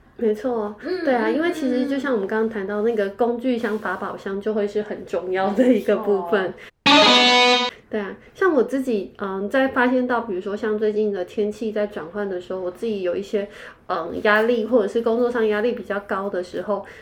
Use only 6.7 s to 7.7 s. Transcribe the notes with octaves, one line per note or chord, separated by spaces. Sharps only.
C#4
D4
D#5
G#4
B3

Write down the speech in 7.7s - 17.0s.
对啊，像我自己，嗯，在发现到，比如说像最近的天气在转换的时候，我自己有一些嗯压力，或者是工作上压力比较高的时候，